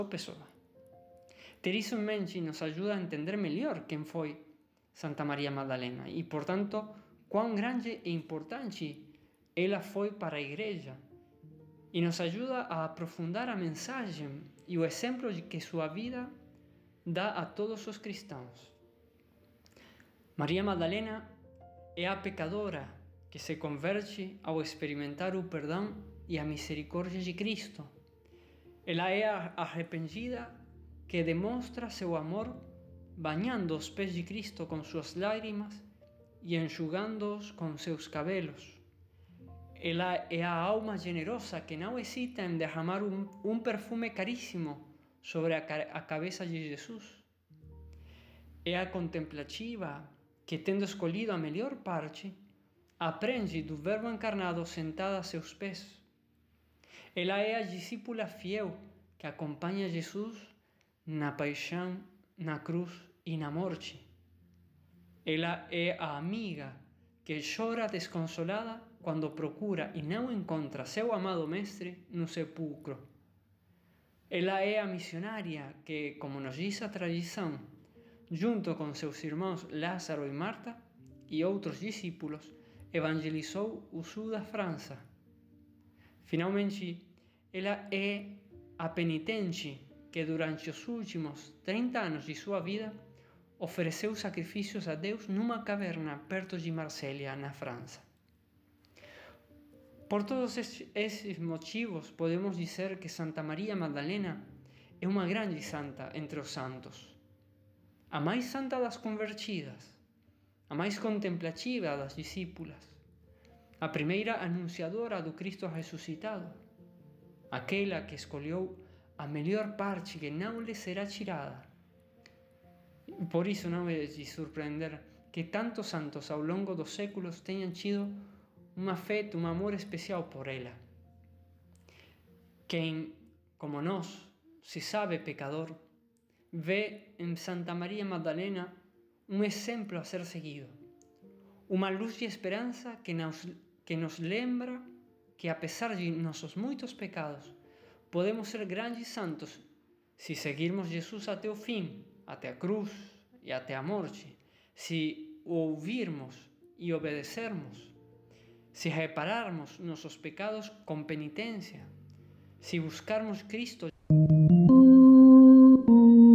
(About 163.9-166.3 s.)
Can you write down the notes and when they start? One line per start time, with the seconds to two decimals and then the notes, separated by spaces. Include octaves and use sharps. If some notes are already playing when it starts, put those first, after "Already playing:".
164.10 D#3
164.30 D#3
164.50 F3
164.69 C4
165.88 A#3